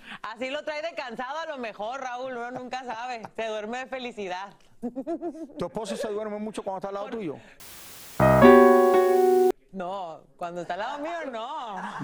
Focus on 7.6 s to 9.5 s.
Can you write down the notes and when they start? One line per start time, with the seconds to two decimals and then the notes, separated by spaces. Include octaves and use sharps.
8.20 C2 D#5
8.42 B3 F#4 G4 C#5
8.94 F#4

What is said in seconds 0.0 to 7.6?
Así lo trae de cansado a lo mejor, Raúl, uno nunca sabe. Se duerme de felicidad. ¿Tu esposo se duerme mucho cuando está al lado tuyo?